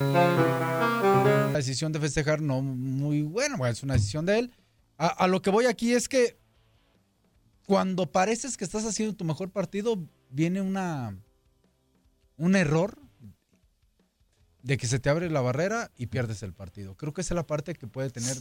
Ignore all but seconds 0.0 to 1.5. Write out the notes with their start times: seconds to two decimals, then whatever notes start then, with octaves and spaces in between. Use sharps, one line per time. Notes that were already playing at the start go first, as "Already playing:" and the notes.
Already playing: C#3
0.14 F3
0.37 C3 E3
0.59 E3
0.80 A#3
1.02 G3
1.14 C3
1.24 C#3 G#3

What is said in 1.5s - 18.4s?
decisión de festejar, no muy bueno, bueno, es una decisión de él. A, a lo que voy aquí es que cuando pareces que estás haciendo tu mejor partido, viene una un error de que se te abre la barrera y pierdes el partido. Creo que esa es la parte que puede tener